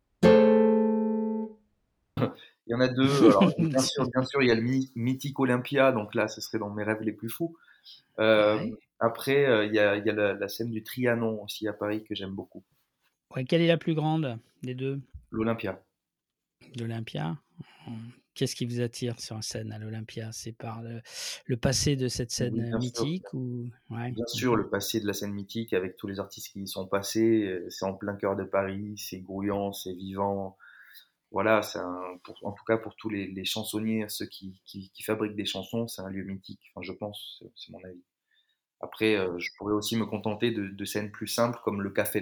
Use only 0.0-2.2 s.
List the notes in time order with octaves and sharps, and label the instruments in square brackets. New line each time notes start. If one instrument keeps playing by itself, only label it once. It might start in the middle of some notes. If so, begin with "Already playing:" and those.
[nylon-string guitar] A3 G#4 A4 C5 C#5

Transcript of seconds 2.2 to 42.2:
il y en a deux. Alors, bien sûr, bien sûr, il y a le mythique Olympia, donc là, ce serait dans mes rêves les plus fous. Euh, Ouais. après, euh, il y a, il y a la, la scène du Trianon aussi à Paris que j'aime beaucoup. Ouais, quelle est la plus grande des deux? L'Olympia. L'Olympia? Qu'est-ce qui vous attire sur scène à l'Olympia? C'est par le le passé de cette scène, bien sûr, mythique ou ouais? bien sûr, le passé de la scène mythique avec tous les artistes qui y sont passés, heu, c'est en plein cœur de Paris, c'est grouillant, c'est vivant. Voilà, c'est un pour en tout cas pour tous les les chansonniers, ceux qui qui qui fabriquent des chansons, c'est un lieu mythique. Enfin, je pense, c'est mon avis. Après, heu, je pourrais aussi me contenter de de scènes plus simples comme le Café